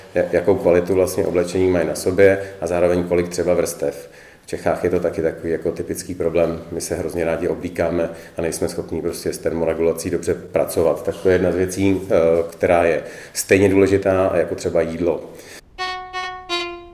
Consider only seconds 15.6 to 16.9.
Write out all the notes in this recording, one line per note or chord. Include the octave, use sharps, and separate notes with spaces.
F#4
F#4
F4